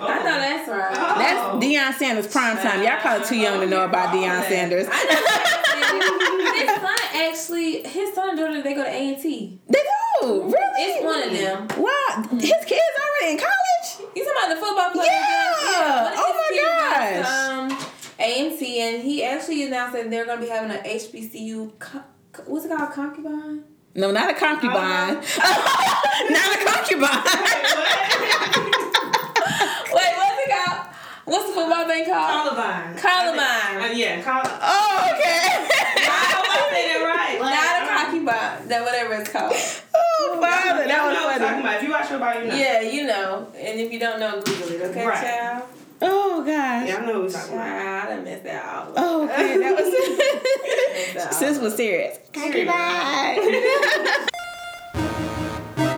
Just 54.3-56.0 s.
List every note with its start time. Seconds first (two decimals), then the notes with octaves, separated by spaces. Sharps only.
54.34 F5
54.94 E2 A2 D#4
55.77 C3 D#4 E5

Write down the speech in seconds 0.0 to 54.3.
Oh. I know that's right. Oh. That's Deion Sanders prime time. Y'all probably too young to know about Deion Sanders. I know his son actually, his son and daughter, they go to A and T. They do, really? It's one of them. Wow, his kids already in college. You talking about the football player? Yeah. Oh my gosh. um, A and T, and he actually announced that they're going to be having an HBCU. what's it called? Concubine. No, not a concubine. not a concubine. Wait, Wait, what's it called? What's the football thing called? Columbine. Columbine. Uh, yeah, Col- Oh, okay. I hope I said it right. Like, Not a concubine. That whatever it's called. Oh, father, that was funny. Talking about. If you watch football, you know. Yeah, you know. And if you don't know, Google it. Okay, right. child. Oh gosh. Yeah, I know what talking about. I done missed that out. Oh, okay. That was Sis was serious. Concubine.